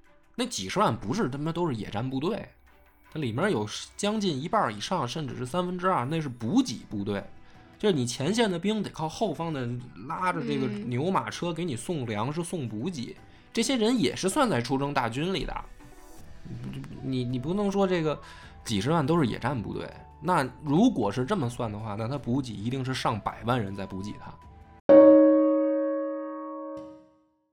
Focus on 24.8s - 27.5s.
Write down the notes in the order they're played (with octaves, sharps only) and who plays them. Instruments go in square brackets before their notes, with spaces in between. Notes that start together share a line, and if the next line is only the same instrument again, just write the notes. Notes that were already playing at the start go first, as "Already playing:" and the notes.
[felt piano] D#4 C#5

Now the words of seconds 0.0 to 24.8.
那几十万不是他妈都是野战部队，它里面有将近一半以上，甚至是三分之二，那是补给部队。就是你前线的兵得靠后方的拉着这个嗯牛马车给你送粮食、送补给，这些人也是算在出征大军里的。你你不能说这个几十万都是野战部队，那如果是这么算的话，那他补给一定是上百万人在补给他，